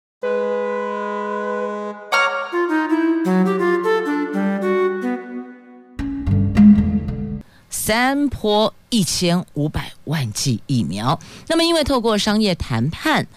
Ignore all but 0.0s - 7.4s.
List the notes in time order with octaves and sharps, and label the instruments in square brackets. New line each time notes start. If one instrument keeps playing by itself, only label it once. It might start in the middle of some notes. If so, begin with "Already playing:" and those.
[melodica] G#3 [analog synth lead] B4
[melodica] C#5 D6 [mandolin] F#5 A#5 F6
[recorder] F4
D#4
E4
F#3
G4
F4
A4
D4
G3
F#4
B3
[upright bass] C#4
G2 D3
G#3 C4
E2 D3
D3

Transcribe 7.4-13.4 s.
三波一千五百万剂疫苗。那么，因为透过商业谈判